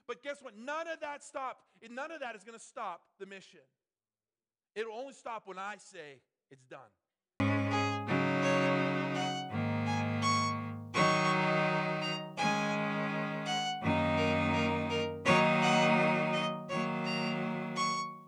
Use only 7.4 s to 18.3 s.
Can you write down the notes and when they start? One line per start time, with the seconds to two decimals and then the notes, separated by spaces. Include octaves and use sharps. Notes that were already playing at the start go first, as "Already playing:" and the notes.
Already playing: G#2 G#3 C#4
7.70 G#4
8.06 C#3 F#3 D#4
8.41 C#5
9.14 F#5
9.50 G#2 D#3 A#3
9.86 G#5
10.22 C#6
10.93 D#3 F#3 D#4 C#6
12.01 A#5
12.37 D#3 G#3 C#4 G#5
13.45 F#5
13.81 F#2 D#3 A#3 D#4
14.17 A#4
14.53 A#4
14.89 A#4
15.25 D#3 F#3 A#3 D#4 C#5
15.61 F#5
16.33 D#5
16.69 D#3 F#3 A#3 C#5
17.05 A#5
17.76 C#6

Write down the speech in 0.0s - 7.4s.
But guess what? None of that stopped. None of that is going to stop the mission. It'll only stop when I say it's done.